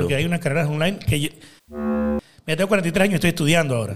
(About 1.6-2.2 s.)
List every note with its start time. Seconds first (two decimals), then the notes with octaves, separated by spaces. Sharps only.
1.70 D2